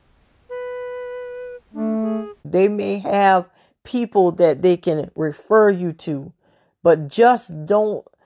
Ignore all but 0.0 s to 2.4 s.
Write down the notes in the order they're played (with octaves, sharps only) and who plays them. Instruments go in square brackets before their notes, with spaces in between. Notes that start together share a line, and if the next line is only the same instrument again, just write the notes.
[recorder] B4
[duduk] A3 [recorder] D4
[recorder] G#4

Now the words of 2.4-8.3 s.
They may have people that they can refer you to, but just don't